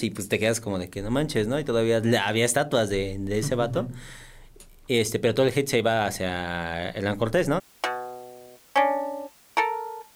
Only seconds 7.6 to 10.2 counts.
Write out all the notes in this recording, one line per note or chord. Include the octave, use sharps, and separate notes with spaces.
B2
C#4 D4
A4 A#4